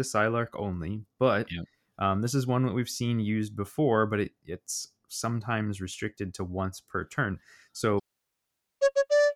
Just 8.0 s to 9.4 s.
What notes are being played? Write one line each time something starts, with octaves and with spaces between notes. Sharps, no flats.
C#5
C#5
D5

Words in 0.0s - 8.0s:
Psylark only. But Yep. um, this is one that we've seen used before, but it, it's sometimes restricted to once per turn. So